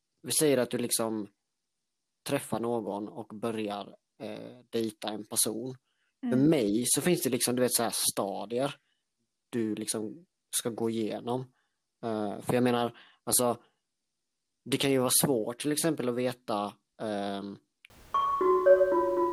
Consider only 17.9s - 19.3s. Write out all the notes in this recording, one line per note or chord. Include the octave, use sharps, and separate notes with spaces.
C#6
F#4
C#5
F4
F4